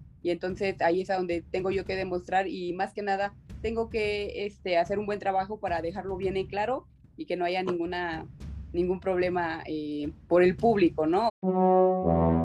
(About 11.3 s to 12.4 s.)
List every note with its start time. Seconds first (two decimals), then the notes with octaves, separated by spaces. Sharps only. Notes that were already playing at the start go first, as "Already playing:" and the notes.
11.45 F#3
12.04 E2